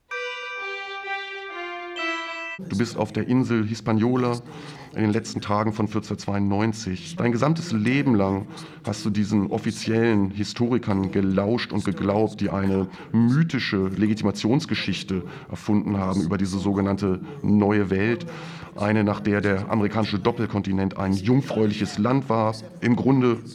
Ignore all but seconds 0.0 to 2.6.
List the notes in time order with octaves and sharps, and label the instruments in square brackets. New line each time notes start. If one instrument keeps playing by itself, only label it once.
[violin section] B4 [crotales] D6 G6 D7
[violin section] G4
G4
F4
[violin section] E4 [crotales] E6 B6 E7 G7